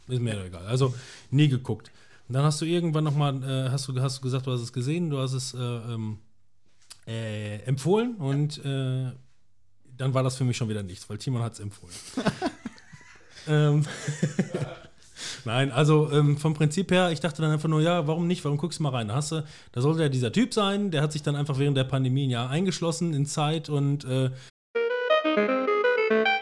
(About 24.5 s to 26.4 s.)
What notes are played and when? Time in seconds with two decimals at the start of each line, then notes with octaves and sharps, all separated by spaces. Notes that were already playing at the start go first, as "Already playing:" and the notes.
24.75 A#4
24.90 B4
25.10 D#5
25.25 D#4
25.37 G#3
25.48 C4
25.67 G#4
25.84 B4
25.97 A4
26.10 A3
26.26 G5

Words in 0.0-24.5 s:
Ist mir egal. Also nie geguckt. Und dann hast du irgendwann noch mal, äh, hast du, hast du gesagt, du hast es gesehen, du hast es äh, ähm, äh, empfohlen und äh, dann war das für mich schon wieder nichts, weil Timon hat es empfohlen. ähm, Nein, also ähm, vom Prinzip her, ich dachte dann einfach nur, ja, warum nicht? Warum guckst du mal rein? Da, hast du, da sollte ja dieser Typ sein, der hat sich dann einfach während der Pandemie ein Jahr eingeschlossen in Zeit und äh,